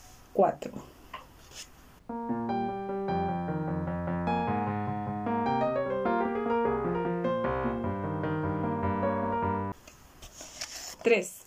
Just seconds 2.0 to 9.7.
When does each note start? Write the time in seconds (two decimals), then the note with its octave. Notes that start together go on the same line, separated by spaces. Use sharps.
2.09 A#3
2.29 A#2
2.49 G3 G5
2.68 G3
2.89 G3
3.08 F2 G5
3.28 F2
3.48 D#3
3.68 F2
3.87 F2
4.07 F2
4.27 A#3 G#5
4.47 G#2
4.66 G#2
4.87 G#2
5.06 G#2
5.26 A#3
5.46 C3 G5
5.61 D#5
5.66 C3
5.76 C#5
5.86 G3 C5
6.05 A#3 F4
6.20 A#3 G4
6.35 G#4
6.46 A#3 A#4
6.65 C2 G#4
6.84 F3
6.95 A#4
7.05 F3
7.24 A#2 C5
7.44 C2
7.64 A#2
7.84 G2
8.04 D#3
8.23 D#3
8.43 G2
8.63 A#3
8.83 G2
9.03 A#3 C#5
9.23 A#3
9.32 A#4
9.42 G2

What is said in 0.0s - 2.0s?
4.